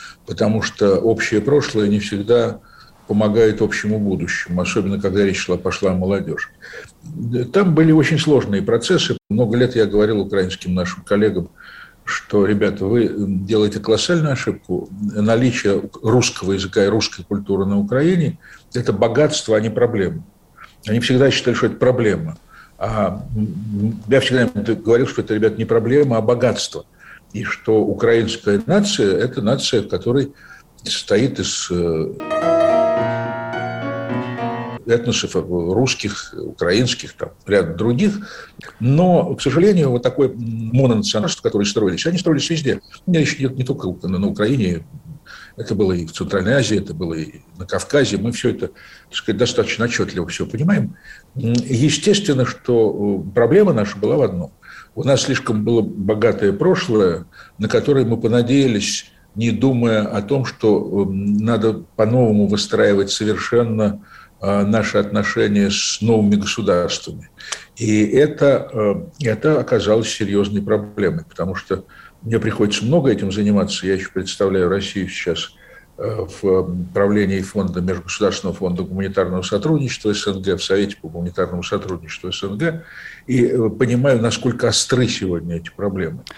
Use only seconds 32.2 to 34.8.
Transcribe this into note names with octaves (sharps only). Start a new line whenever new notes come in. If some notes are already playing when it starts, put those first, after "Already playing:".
Already playing: A#3 D#4
D#5
E3 E5
D#5
A#3 E5
A#2
A#2
A#2 F#5
C#4
B2
A#3